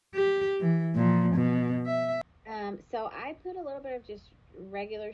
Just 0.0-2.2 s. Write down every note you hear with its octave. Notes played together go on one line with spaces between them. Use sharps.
G4
E3
A#2 F3
B2
E5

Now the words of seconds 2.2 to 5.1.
Um, so I put a little bit of just regular